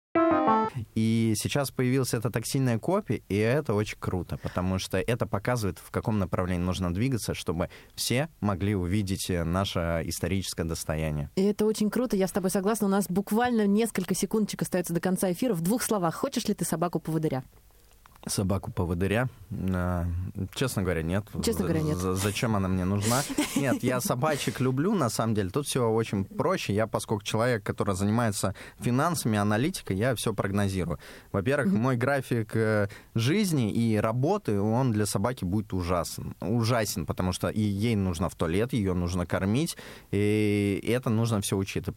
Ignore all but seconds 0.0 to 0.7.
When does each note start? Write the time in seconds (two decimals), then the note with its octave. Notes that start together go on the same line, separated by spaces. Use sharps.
0.15 E4 F4
0.31 C4 D#4
0.47 A3 A4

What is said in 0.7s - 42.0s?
И сейчас появилась эта тактильная копия, и это очень круто, потому что это показывает, в каком направлении нужно двигаться, чтобы все могли увидеть э, наше историческое достояние. И это очень круто, я с тобой согласна. У нас буквально несколько секундочек остается до конца эфира. В двух словах, хочешь ли ты собаку-поводыря? Собаку поводыря? Э, Честно говоря, нет. Честно говоря, нет. Зачем она мне нужна? Нет, я собачек люблю, на самом деле. Тут все очень проще. Я, поскольку человек, который занимается финансами, аналитикой, я все прогнозирую. Во-первых, мой график э, жизни и работы, он для собаки будет ужасен. Ужасен, потому что и ей нужно в туалет, ее нужно кормить, и это нужно все учитывать.